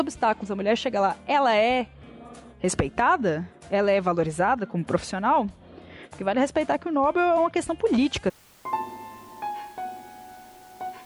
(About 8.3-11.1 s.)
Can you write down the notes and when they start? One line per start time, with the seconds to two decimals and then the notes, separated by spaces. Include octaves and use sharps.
8.65 C6
8.73 A5
9.42 G#5
9.78 F#5
10.81 F#5